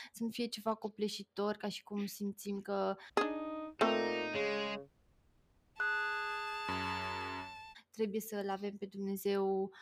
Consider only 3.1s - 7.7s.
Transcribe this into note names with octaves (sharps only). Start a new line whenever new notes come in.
D4 D#4 G#4
A#2 A3 C4 D#4 A4
C#3 G#3
G#4 A5 F#6
F#2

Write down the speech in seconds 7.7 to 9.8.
trebuie să-L avem pe Dumnezeu,